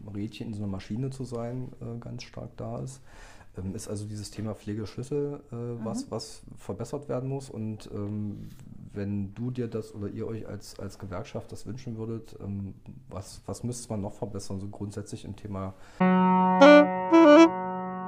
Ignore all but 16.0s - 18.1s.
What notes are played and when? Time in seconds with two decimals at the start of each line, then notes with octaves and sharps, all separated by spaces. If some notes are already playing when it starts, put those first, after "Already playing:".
Already playing: F#3
16.61 C#4
16.66 D4
17.12 E4
17.25 D4
17.37 E4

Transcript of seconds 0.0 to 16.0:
Rädchen in so einer Maschine zu sein, äh, ganz stark da ist. Ähm, ist also dieses Thema Pflegeschlüssel äh, mhm. was, was verbessert werden muss. Und ähm, wenn du dir das oder ihr euch als, als Gewerkschaft das wünschen würdet, was, was müsste man noch verbessern, so grundsätzlich im Thema